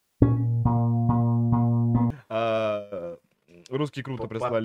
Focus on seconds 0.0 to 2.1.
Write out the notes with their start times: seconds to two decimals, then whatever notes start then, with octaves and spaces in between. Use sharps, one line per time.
0.22 A#2 C#4
0.65 A#2
1.09 A#2
1.52 A#2
1.95 A#2 B3